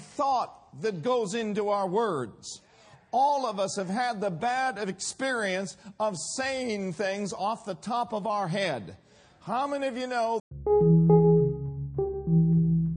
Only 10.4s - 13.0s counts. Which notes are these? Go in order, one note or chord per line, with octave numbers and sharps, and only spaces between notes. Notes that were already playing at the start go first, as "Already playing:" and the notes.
C#2
G#4
E3
C#2 G#4
C#3
C#2
C#2 G4
E3
C#2